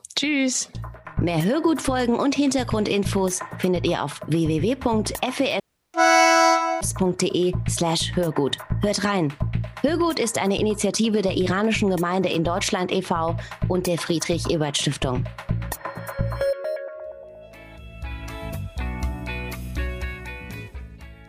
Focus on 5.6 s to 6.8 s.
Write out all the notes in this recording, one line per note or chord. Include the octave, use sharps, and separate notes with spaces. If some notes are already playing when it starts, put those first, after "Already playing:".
E4 F#5